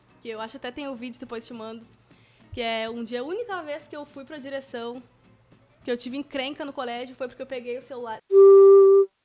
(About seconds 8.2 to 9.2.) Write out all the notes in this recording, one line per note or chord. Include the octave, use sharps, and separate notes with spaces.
G4